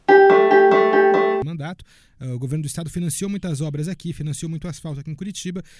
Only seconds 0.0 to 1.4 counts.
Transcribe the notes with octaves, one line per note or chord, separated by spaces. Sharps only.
G4
A3
G4
A3
G4
A3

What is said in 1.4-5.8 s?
mandato. Uh, o governo do estado financiou muitas obras aqui, financiou muito asfalto aqui em Curitiba.